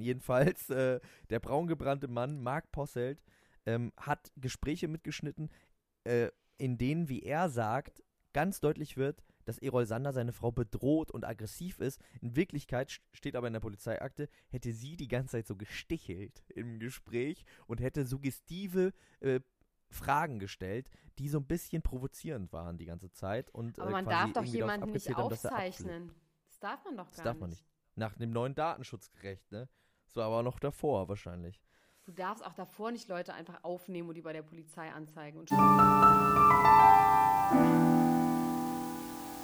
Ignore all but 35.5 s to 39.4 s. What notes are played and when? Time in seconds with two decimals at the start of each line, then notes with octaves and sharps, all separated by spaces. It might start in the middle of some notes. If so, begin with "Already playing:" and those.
Already playing: C#3 G3 D4 A5
35.59 D6
35.79 E6
36.02 E6
36.36 D6
36.50 B5
36.65 A5
36.79 G5
37.51 E3 B3 D4